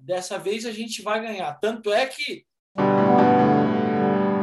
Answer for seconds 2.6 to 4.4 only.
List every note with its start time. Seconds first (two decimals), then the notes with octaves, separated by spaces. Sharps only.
2.78 B2 D3 G3
2.98 A2
3.08 B3
3.18 G2 B2
3.39 A2 D3
3.69 D3
3.99 G3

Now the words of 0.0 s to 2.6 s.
dessa vez a gente vai ganhar. Tanto é que